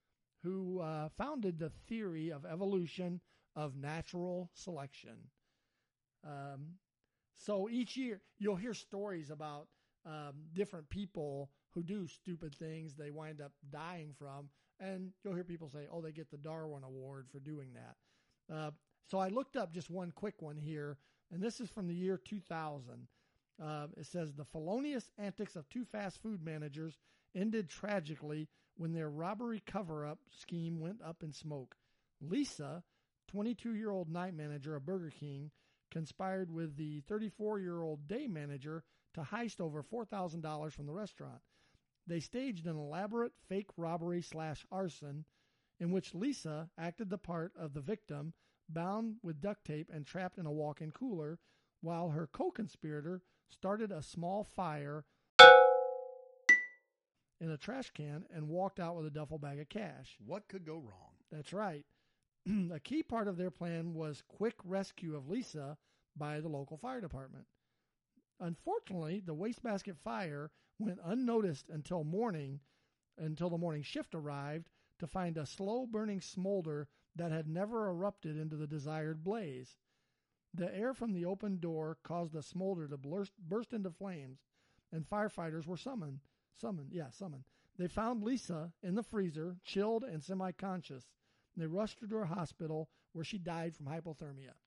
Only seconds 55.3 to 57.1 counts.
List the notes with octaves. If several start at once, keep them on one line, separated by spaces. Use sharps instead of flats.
B4 C5 F#5 G#5 E6 F#6
B6